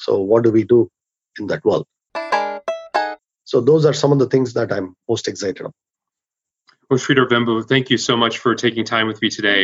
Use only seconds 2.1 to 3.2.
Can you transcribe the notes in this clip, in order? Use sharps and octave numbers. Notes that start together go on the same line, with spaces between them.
D4 E4
G#3 D4 A#4 G#5 B5
E5
D#4 G#4 A4 F#5 G#5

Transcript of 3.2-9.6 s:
So those are some of the things that I'm most excited about. Well, Sridhar Vembu, thank you so much for taking time with me today.